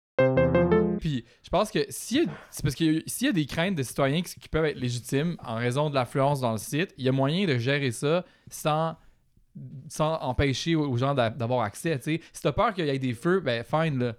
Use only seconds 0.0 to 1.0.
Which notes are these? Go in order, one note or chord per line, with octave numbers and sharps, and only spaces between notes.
C3 C5
E2 C5
F3 C5
G#3 A4